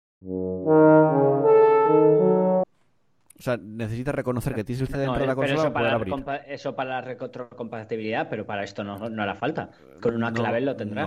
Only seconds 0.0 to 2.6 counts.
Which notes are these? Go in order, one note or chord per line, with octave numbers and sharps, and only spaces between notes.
F#2
D#3
C#3
A4
D#3
F#3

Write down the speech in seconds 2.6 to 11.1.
O sea, necesitas reconocer que tienes el CD No, dentro de la consola eso para abrir. eso para la retrocompatibilidad, pero para esto no, no hará falta. Con una No- clave lo tendrás.